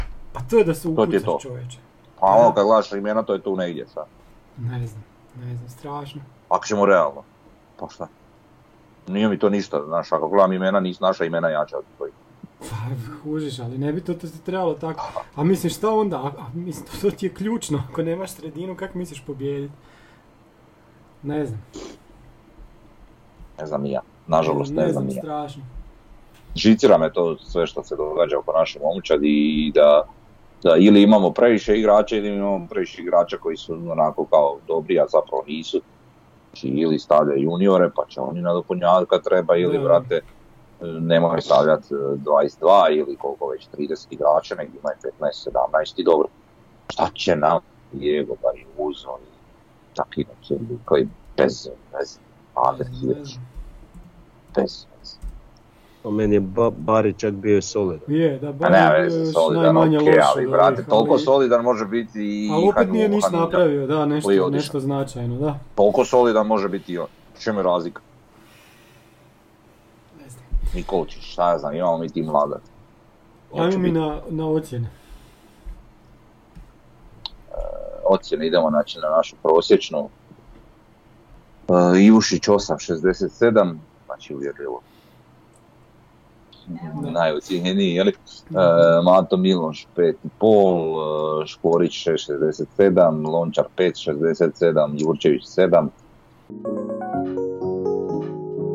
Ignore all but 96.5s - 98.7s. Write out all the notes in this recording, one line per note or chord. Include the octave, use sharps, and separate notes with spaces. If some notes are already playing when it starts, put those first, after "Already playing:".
Already playing: A#2 G#3 D#4
A#2 G#3 D#4 C#5
C5
C#5
F#5
F#2 C#3 F#3 C#4 F5
A#4
F#2 C#3 F#3 C#4 F#4
G#4
D#3 F#3 C4 D#4 G#4
D#3 F#3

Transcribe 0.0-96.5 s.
Pa to je da se upucaš to. čovječe. Pa ono kad gledaš imena to je tu negdje sad. Ne znam, ne znam, strašno. Ako ćemo realno. Pa šta? Nije mi to ništa, znaš, ako gledam imena, nisu naša imena jača od tvojih. Pa, kužiš, ali ne bi to te trebalo tako. A mislim, šta onda? A, a, mislim, to, to ti je ključno. Ako nemaš sredinu, kako misliš pobijediti? Ne znam. Ne znam ni ja. Nažalost, ne, znam ni ja. strašno. žicira me to sve što se događa oko naše momčadi i da, da ili imamo previše igrača ili imamo previše igrača koji su onako kao dobri, a zapravo nisu. Znači, ili stavljaju juniore pa će oni nadopunjavati kad treba ili vrate nemoj stavljati e, 22 ili koliko već 30 igrača, nek imaju 15, 17 i dobro. Šta će nam Diego bar i Uzo i takvi neki koji bez veze, Ader Ne Hirš, znam. bez veze. Po meni je ba, Bari čak bio solidan. Je, da, A bar ne, je bio solidan, najmanje ok, loš ali brate, ovih, toliko ali- solidan može biti i Ali opet nije ništa napravio, da, nešto, nešto značajno, da. Toliko solidan može biti i on. Čemu je razlika? Znam. Nikolčić, šta ja znam, imamo mi ti mlada. Ajmo mi na, na ocjene. Ocjene idemo znači na našu prosječnu. Uh, Ivušić 8.67, znači uvjerljivo. Najocijenjeniji, jeli? Uh, Mato Miloš 5.5, uh, Škorić 6.67, Lončar 5.67, Jurčević 7, uh,